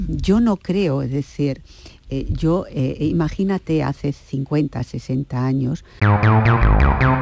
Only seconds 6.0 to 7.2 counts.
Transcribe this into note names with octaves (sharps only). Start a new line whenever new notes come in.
G#2
A2
A#2
G#1
C#2
C3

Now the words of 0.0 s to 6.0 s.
yo no creo, es decir, eh, yo, eh, imagínate hace 50, 60 años,